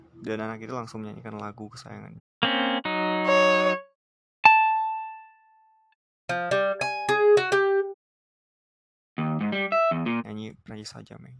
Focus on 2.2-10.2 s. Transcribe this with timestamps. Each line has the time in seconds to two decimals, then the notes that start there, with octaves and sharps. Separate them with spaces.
2.43 A#3 C4 C#4
2.85 F#3 D#4
3.27 C#5
4.45 A5
6.29 F3
6.51 G3
6.81 G#5
7.09 G#4
7.37 F#4
7.52 G4
9.18 D#2
9.41 G#2
9.52 G3
9.72 E5
9.91 E2
10.06 A#2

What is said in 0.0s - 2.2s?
Dan anak itu langsung menyanyikan lagu kesayangan.